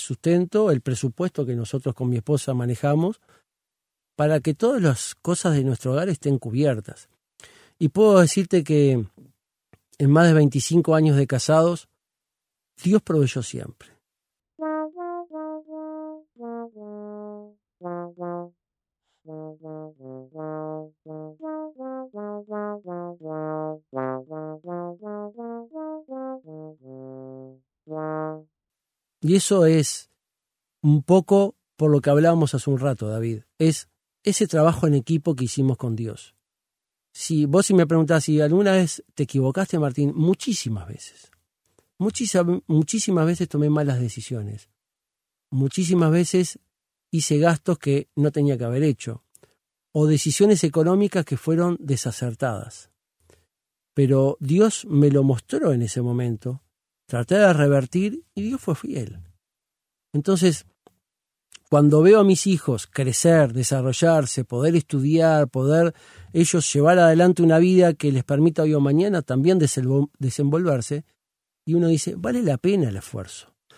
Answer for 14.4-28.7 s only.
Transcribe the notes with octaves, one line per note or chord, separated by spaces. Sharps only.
D#4
F4
D#4
D#4
A#3
G#3
F3
F3
D#3
D#3
C3
D#3
D#3
D#4
C4
G#3
G#3
F3
D#3
C3
D#3
F3
G#3
A#3
D#4
C4
D#3
C3
D#3